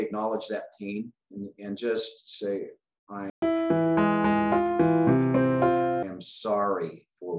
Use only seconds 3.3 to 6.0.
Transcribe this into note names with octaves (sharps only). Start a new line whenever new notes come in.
E4
E3
G#3
G#3
F4
E3
C3
C4
F4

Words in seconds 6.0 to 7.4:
am sorry for